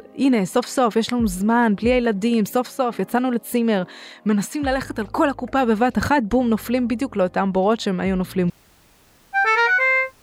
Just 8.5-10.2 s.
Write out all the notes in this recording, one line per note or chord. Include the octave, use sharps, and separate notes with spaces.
G5
A4
A#4
F#5
C5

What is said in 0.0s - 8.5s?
הנה, סוף סוף, יש לנו זמן, בלי הילדים, סוף סוף, יצאנו לצימר, מנסים ללכת על כל הקופה בבת אחת, בום, נופלים בדיוק לאותם בורות שהם היו נופלים